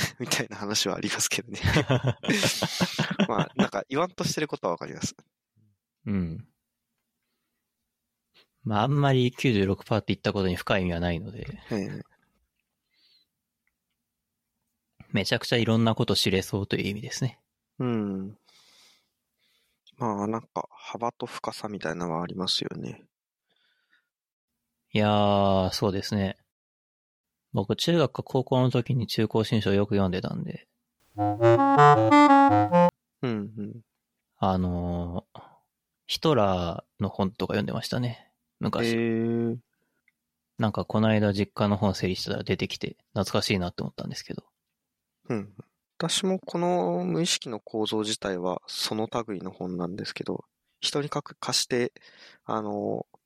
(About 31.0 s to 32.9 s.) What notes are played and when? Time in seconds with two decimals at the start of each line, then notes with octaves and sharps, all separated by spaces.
31.17 G#2
31.37 A#2
31.58 C#4
31.77 D3
31.95 A2
32.11 D4
32.28 C#4
32.49 G#2
32.72 F3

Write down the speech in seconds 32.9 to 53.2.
うん、うん。あのーヒトラーの本とか読んでましたね。え昔。ー、なんかこの間実家の本整理したら出てきて懐かしいなって思ったんですけど。うん。私もこの無意識の構造自体はその類の本なんですけど、人に書く貸して、あの、